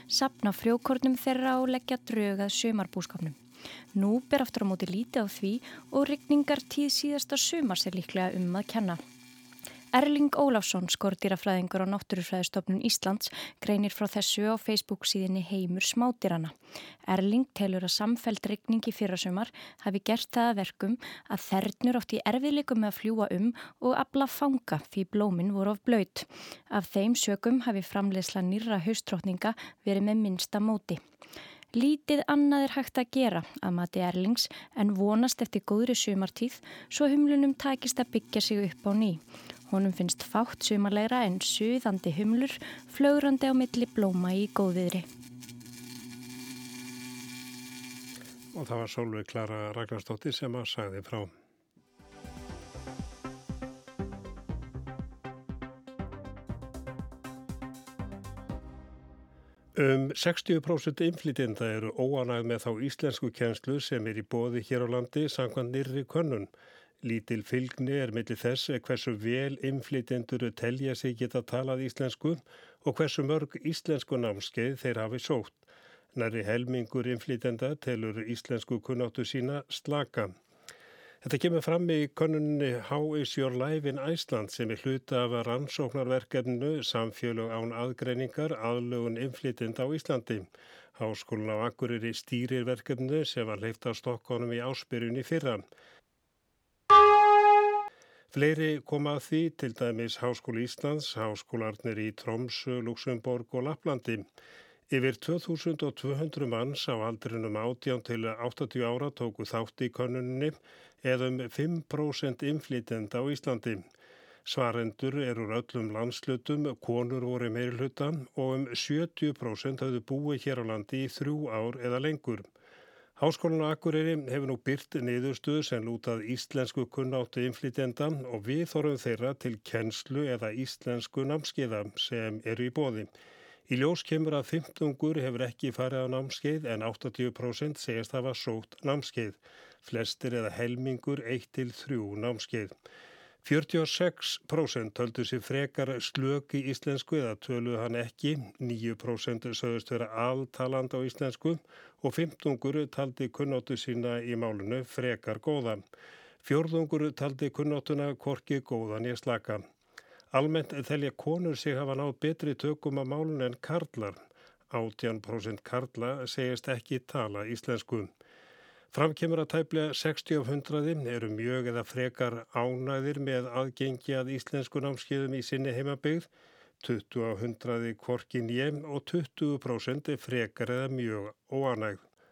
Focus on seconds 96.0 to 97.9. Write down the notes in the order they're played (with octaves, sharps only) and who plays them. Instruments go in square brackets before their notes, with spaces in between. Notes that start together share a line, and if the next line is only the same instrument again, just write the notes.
[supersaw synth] G#4 [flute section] G#5 [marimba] D6